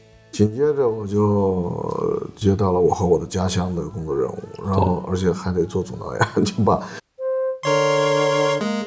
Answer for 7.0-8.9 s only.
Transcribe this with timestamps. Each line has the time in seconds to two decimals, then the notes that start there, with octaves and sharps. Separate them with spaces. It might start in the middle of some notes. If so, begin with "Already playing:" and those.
7.19 C5
7.63 D3 A#4 C#5 C6
8.61 G#3 A#3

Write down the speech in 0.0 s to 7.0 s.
紧接着我就呃接到了我和我的家乡的工作任务，然后而且还得做总导演，就把